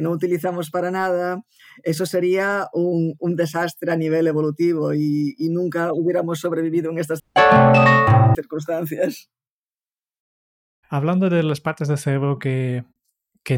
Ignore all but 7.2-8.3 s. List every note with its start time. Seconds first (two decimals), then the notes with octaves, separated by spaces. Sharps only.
7.36 A4 C#5 D5 F#5
7.51 C3 A3
7.74 D#6 E7
7.85 C#6 A#6
8.07 A2 C3